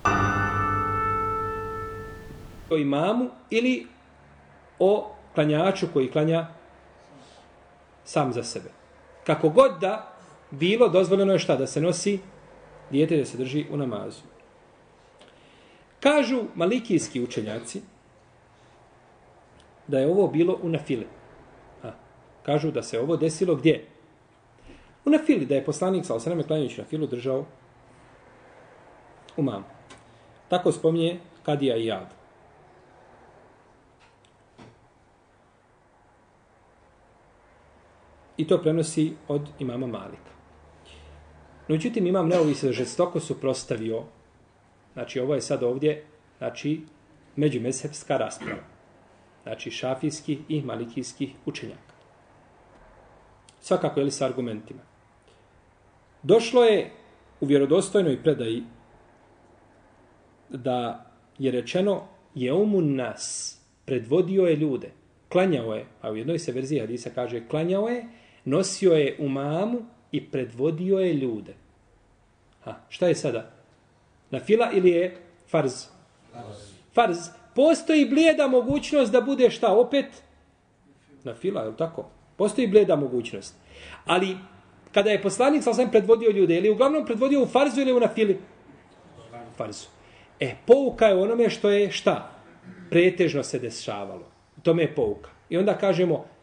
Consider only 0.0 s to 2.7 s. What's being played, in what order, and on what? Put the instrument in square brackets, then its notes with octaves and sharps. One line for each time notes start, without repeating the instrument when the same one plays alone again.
[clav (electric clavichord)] G#1 G2 A#5 [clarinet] A4 [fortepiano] D6 [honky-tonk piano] D#6 F#6 E7